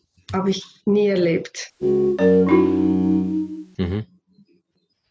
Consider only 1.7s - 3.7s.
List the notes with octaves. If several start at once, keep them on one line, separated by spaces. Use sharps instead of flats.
C#2 F#4
F#2 A#4 D5
F#3 D#4 E4 F#4